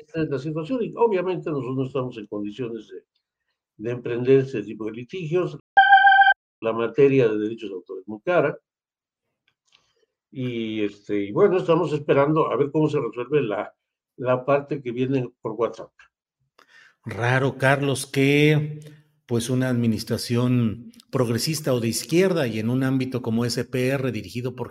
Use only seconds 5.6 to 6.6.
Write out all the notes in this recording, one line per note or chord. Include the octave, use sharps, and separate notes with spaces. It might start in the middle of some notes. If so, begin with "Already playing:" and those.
G5